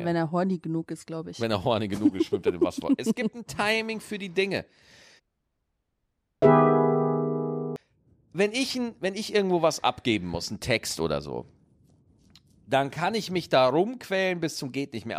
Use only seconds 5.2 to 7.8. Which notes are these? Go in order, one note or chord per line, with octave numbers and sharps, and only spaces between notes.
D#3 B3 G4 G#4 B4 E5